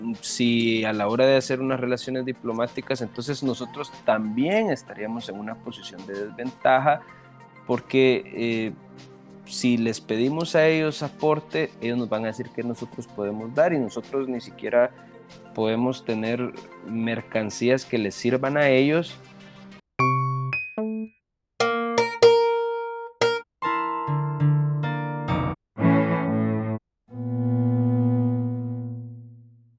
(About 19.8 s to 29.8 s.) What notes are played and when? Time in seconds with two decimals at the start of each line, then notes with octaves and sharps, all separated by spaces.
19.99 C3 C#6 D7
20.53 D#7
20.78 A3
21.60 A#3
21.98 A#4
22.23 A#4
23.21 A#4
23.62 E4 A#4 A5 C6
24.07 D3
24.40 D3
24.83 A#3 D5
25.28 F1 B1 D#4 D6 C#7
25.80 A2 E3 C#4
26.27 A2
27.12 A#2 B3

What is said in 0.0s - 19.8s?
si a la hora de hacer unas relaciones diplomáticas, entonces nosotros también estaríamos en una posición de desventaja porque eh, si les pedimos a ellos aporte, ellos nos van a decir que nosotros podemos dar y nosotros ni siquiera podemos tener mercancías que les sirvan a ellos,